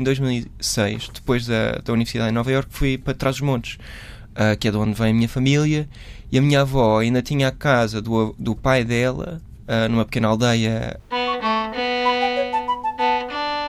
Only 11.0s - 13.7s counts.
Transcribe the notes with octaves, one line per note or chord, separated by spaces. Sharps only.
B3 B5
C#6
A3 C#6
B3
B5
G5
C#5
A5
B5
A5
B3 A5
D4